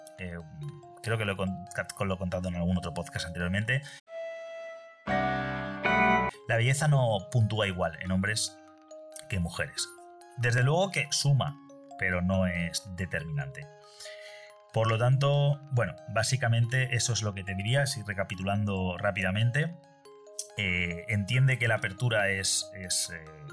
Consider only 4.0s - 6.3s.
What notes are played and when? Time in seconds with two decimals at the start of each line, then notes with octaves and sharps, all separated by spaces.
4.10 E5
5.07 C2 D4 F#5 A#6
5.85 B1 G3 A3 F#5 B5